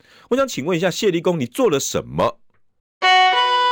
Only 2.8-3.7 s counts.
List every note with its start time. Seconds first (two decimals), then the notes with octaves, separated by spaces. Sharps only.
3.02 F#4
3.34 B4